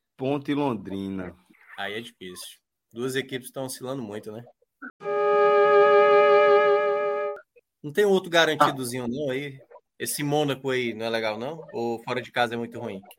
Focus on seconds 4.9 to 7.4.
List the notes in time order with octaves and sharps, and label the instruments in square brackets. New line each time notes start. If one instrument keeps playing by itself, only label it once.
[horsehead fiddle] G#4 D5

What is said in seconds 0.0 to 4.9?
Ponte Londrina. Aí é difícil. Duas equipes estão oscilando muito, né?